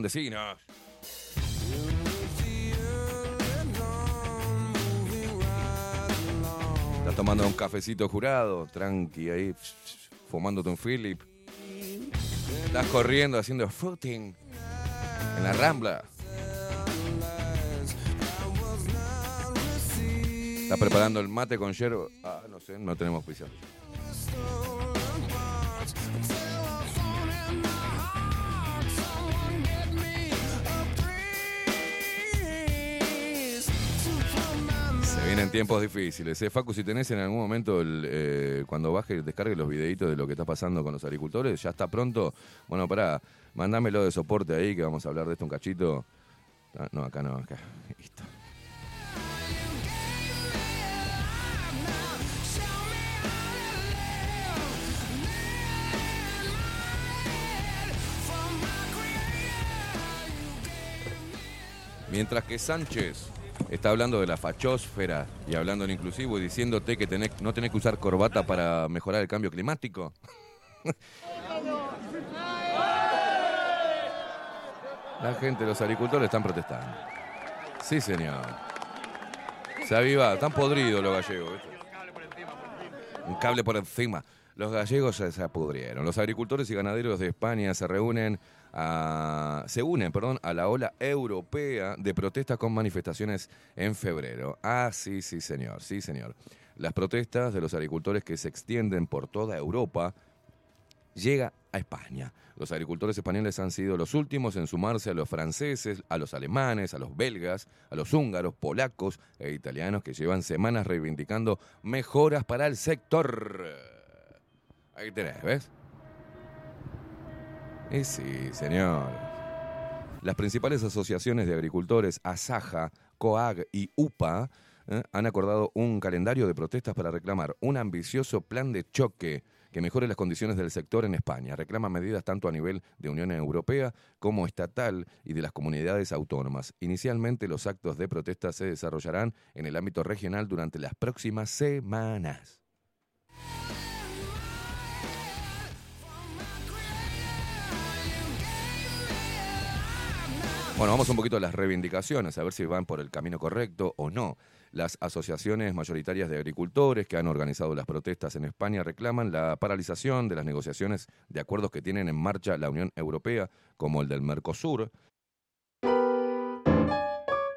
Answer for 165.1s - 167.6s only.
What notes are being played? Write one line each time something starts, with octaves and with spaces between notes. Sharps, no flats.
B3 G4 A#4 B4 B5
F1 A2 E3 C#4 D4 C5
D5 G#5
C#5 D6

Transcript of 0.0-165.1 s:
decinos. Estás tomando un cafecito jurado, tranqui ahí, fumándote un Philip. Estás corriendo haciendo footing en la rambla. Estás preparando el mate con yerba. Ah, no sé, no tenemos prisión. Se vienen tiempos difíciles. Eh, Facu, si tenés en algún momento, el, eh, cuando baje, descargue los videitos de lo que está pasando con los agricultores, ya está pronto. Bueno, pará, mandámelo de soporte ahí, que vamos a hablar de esto un cachito. Ah, no, acá no, acá. Mientras que Sánchez está hablando de la fachósfera y hablando en inclusivo y diciéndote que tenés- no tenés que usar corbata para mejorar el cambio climático. La gente, los agricultores están protestando. Sí, señor. Se aviva, están podridos los gallegos. ¿viste? Un cable por encima. Los gallegos se, se pudrieron. Los agricultores y ganaderos de España se reúnen a, se unen, perdón, a la ola europea de protestas con manifestaciones en febrero. Ah, sí, sí, señor, sí, señor. Las protestas de los agricultores que se extienden por toda Europa llega a España. Los agricultores españoles han sido los últimos en sumarse a los franceses, a los alemanes, a los belgas, a los húngaros, polacos e italianos que llevan semanas reivindicando mejoras para el sector. Ahí tenés, ¿ves? Y sí, señor. Las principales asociaciones de agricultores, ASAJA, COAG y UPA, eh, han acordado un calendario de protestas para reclamar un ambicioso plan de choque que mejore las condiciones del sector en España. Reclaman medidas tanto a nivel de Unión Europea como estatal y de las comunidades autónomas. Inicialmente los actos de protesta se desarrollarán en el ámbito regional durante las próximas semanas. Bueno, vamos un poquito a las reivindicaciones, a ver si van por el camino correcto o no. Las asociaciones mayoritarias de agricultores que han organizado las protestas en España reclaman la paralización de las negociaciones de acuerdos que tienen en marcha la Unión Europea, como el del Mercosur,